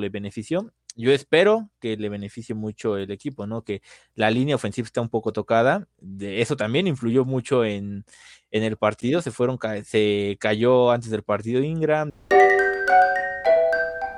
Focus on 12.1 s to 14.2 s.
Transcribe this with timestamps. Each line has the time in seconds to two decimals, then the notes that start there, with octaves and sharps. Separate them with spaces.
12.31 G4 B4 D5 F#5 A#6
12.40 B6
12.50 A#6
12.59 G6
12.73 G6
12.87 C#5 F#5 F#6
13.02 G6
13.16 A#6
13.45 B4 E5 G5
13.73 G6
14.02 G5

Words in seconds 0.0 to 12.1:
le benefició yo espero que le beneficie mucho el equipo, ¿no? Que la línea ofensiva está un poco tocada. Eso también influyó mucho en, en el partido. Se fueron, se cayó antes del partido Ingram,